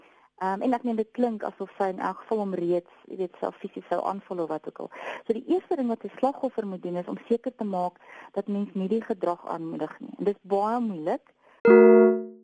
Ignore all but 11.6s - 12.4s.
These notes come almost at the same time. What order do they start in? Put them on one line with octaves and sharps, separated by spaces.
A#4 A3 F#4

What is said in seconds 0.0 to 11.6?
Ehm um, en ek meen dit klink asof sy in elk geval om reeds, jy weet, self fisies sou aanval of wat ook al. So die eerste ding wat 'n slagoffer moet doen is om seker te maak dat mens nie die gedrag aanmoedig nie. En dit is baie moeilik